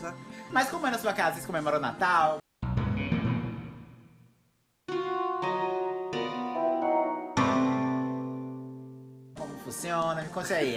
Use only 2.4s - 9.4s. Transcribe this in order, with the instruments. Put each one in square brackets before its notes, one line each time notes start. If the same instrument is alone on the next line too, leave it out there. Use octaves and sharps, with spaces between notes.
[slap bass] B1
C#2 G2 G#3 B3
C#3
E3 A3 A#3
D2 A#2
[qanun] F4 F#4
[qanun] F#3 D#5 [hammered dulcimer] A#5
[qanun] B3 A#4 D5 [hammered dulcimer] F4
[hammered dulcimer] E3 E5 G5
F#3 D#4 F#5
[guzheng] C3 A3 B4 D5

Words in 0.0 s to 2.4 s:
Mas como é na sua casa, vocês comemoram o Natal?